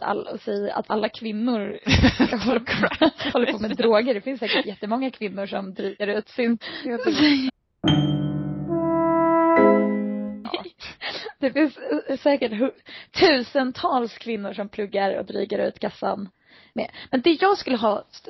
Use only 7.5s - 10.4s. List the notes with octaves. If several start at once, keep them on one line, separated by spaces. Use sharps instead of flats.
D#1 D3 G7
E4
G#3 C4 B6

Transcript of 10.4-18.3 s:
det finns eh, säkert tusentals kvinnor som pluggar och drygar ut kassan med. Men det jag skulle ha,